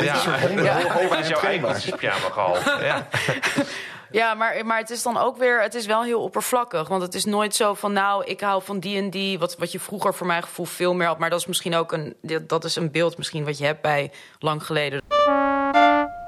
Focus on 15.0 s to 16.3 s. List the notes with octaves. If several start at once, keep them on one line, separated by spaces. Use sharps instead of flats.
D5
C#4
D4 F5